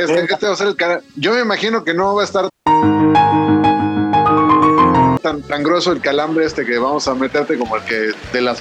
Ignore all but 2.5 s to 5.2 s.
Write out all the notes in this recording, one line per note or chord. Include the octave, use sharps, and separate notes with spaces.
D#3 A#5
G#2
D#3
D#3 G#5
D#3
G#2
G#2 G#5
G#2
G#2
D#3 G#5
D#3 D#6
C#6
D#3 C6
D#3 C#6
F2 C6
C3 A#5